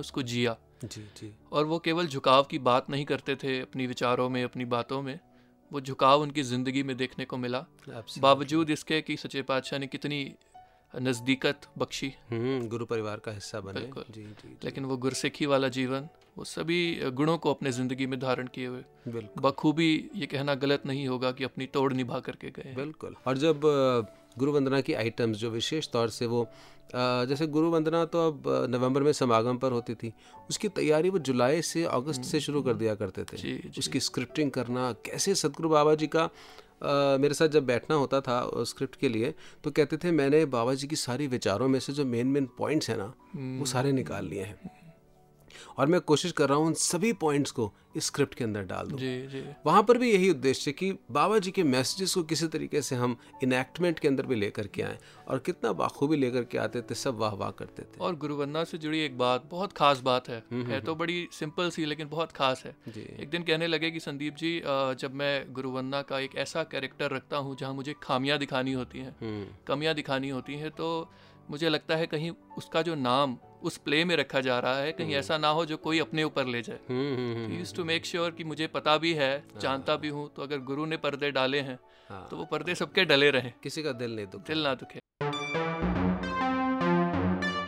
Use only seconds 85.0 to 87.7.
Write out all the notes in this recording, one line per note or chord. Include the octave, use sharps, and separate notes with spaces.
D3
D6
E3
B1
F#2
C5
C4
F3
F#2
D5